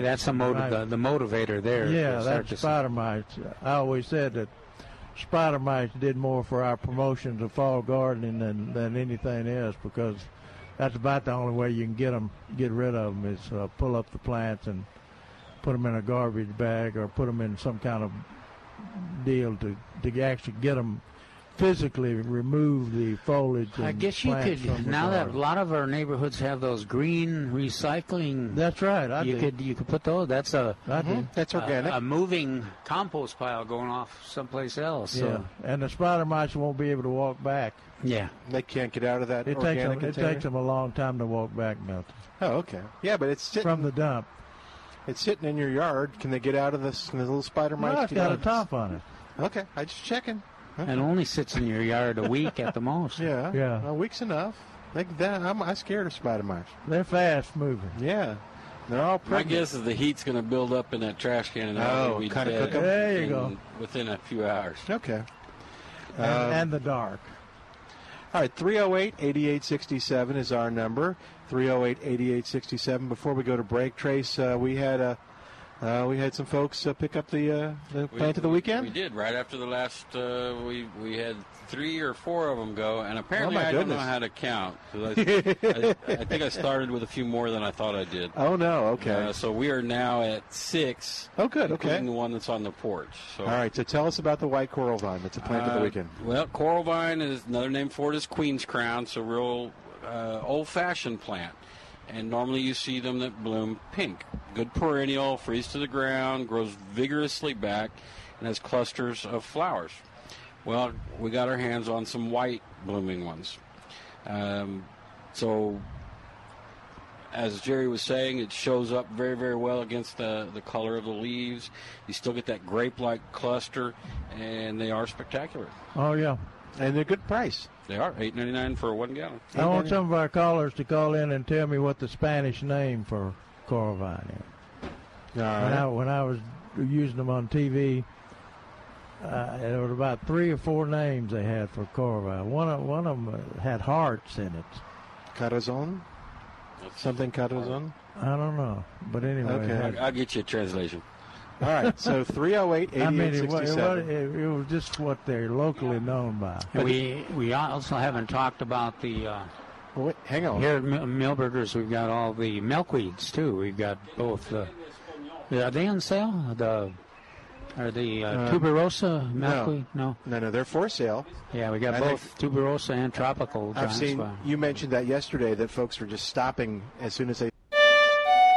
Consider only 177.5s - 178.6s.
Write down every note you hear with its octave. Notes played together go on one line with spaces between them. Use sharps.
D5
F#5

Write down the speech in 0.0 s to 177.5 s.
that's the, motiv- Right. the, the motivator there. Yeah, that's spider mites. I always said that spider mites did more for our promotions of fall gardening than, than anything else because that's about the only way you can get them, get rid of them is uh, pull up the plants and put them in a garbage bag or put them in some kind of deal to to actually get them physically remove the foliage. I guess you could now that a lot of our neighborhoods have those green recycling. That's right. I you do. could you could put those. That's a I do. Mm-hmm. That's organic. A, a moving compost pile going off someplace else. So. Yeah, and the spider mites won't be able to walk back. Yeah. They can't get out of that It takes organic them, it takes them a long time to walk back, Milton. Oh, okay. Yeah, but it's sitting, From the dump. It's sitting in your yard. Can they get out of this? Can the little spider mites? No, it's get got a top on it. Okay, I just checking. It only sits in your yard a week at the most. Yeah, Yeah. A week's enough. Like that, I'm I scared of spider mites. They're fast moving. Yeah. They're all My guess is the heat's going to build up in that trash can and Oh, they'll be kinda dead cook 'em? There you go. Within a few hours. Okay. And, Um, and the dark. All right, 308 8867 is our number. 308 8867. Before we go to break, Trace, uh, we had uh, uh, we had some folks uh, pick up the, uh, the We- plant of the weekend. We did right after the last. Uh, we we had three or four of them go, and apparently Oh, I don't know how to count. I, I, I think I started with a few more than I thought I did. Oh, no, okay. Uh, so we are now at six. Oh, good, okay. the one that's on the porch. So. All right, so tell us about the white coral vine. That's a plant of the weekend. Well, coral vine is another name for it is queen's crown. So real uh, old-fashioned plant, and normally you see them that bloom pink. Good perennial, freeze to the ground, grows vigorously back, and has clusters of flowers. Well, we got our hands on some white blooming ones. Um, so, as Jerry was saying, it shows up very, very well against the, the color of the leaves. You still get that grape like cluster, and they are spectacular. Oh yeah. And they're a good price. They are eight ninety nine for one gallon. I want some of our callers to call in and tell me what the Spanish name for coral vine is. All When. I when I was using them on TV, uh, there were about three or four names they had for coral vine. One of one of them uh, had hearts in it. Corazon? Something corazon? I don't know, but anyway, Okay. I'll, I'll get you a translation. All right, so 308 I mean, it, wa- it, wa- 8867. it, it was just what they're locally known by. we we also haven't talked about the. Uh, wait, hang on. Here at Mil- Milberger's, we've got all the milkweeds too. We've got both. The, are they on sale? The are the uh, Uh, tuberosa milkweed? No. no, no, they're for sale. Yeah, we got I both tuberosa and tropical. I've seen you mentioned that yesterday that folks were just stopping as soon as they